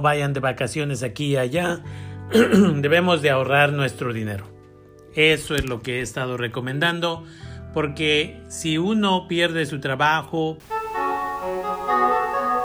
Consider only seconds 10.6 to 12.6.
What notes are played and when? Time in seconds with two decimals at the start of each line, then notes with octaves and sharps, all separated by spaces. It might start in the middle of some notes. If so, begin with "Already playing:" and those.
10.70 A4
10.94 C#4 F#4 A4
11.41 F#3
11.63 G#4
11.87 B3 F#4 G#4
12.10 A4
12.33 B3 C#5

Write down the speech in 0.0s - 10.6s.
vayan de vacaciones aquí y allá. Debemos de ahorrar nuestro dinero. Eso es lo que he estado recomendando, porque si uno pierde su trabajo,